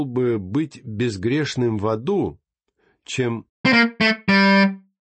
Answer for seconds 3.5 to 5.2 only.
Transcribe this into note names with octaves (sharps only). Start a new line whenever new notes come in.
C4
A#3
A3
G3